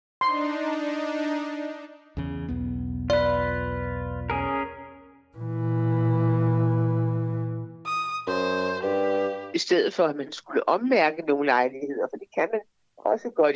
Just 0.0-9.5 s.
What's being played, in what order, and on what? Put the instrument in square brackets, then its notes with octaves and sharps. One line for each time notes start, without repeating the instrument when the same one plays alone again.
[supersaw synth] D4 D#4 [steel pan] C6
[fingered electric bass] E2 C#3
B1 E2 B3
[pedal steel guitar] F4 B4 [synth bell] D5
[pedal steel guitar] C#4 G#4 A#4
[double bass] A#2 E3
[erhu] D#6
[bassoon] F#2 [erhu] C5
[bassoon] G2 [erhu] G4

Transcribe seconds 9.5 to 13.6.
i stedet for, at man skulle ommærke nogle lejligheder, for det kan man også godt